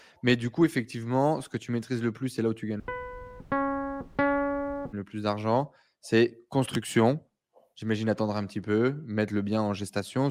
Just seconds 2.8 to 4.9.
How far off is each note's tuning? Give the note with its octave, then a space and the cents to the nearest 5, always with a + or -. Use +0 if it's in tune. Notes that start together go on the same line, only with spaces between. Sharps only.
B4 +15
C#4 -10
C#4 +30